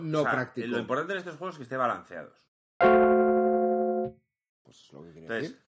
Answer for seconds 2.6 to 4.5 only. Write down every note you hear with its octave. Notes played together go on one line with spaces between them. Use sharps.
A3 F#4 C5 F5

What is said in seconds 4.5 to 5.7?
Pues es lo que quiero Entonces, decir.